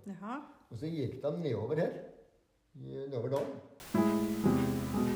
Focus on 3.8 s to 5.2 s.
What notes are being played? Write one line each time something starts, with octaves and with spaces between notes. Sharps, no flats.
A2 G#3 E4
E2 C3 G#3
B2 G#3